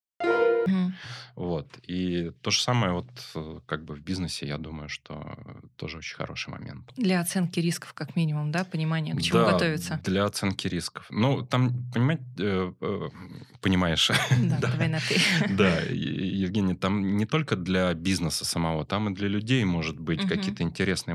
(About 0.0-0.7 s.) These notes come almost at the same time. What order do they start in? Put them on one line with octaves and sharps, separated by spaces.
F5 F4 A#4 B4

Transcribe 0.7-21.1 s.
Угу. Вот. И то же самое вот э, как бы в бизнесе, я думаю, что тоже очень хороший момент. Для оценки рисков, как минимум, да, понимание, к чему да, готовиться. для оценки рисков. Ну, там, понимать, э, э, понимаешь. Да, давай на ты. Да, Евгений, там не только для бизнеса самого, там и для людей, может быть, какие-то интересные